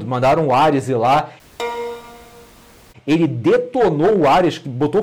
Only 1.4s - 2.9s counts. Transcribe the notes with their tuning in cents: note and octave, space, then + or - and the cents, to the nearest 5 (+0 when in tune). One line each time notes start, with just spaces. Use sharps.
A#3 +20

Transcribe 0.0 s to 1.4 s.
Mandaram o Ares ir lá,